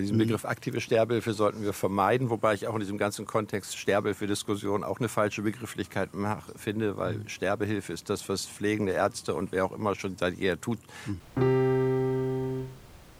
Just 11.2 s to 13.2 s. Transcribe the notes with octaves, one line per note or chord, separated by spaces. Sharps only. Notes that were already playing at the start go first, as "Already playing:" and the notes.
C3 G4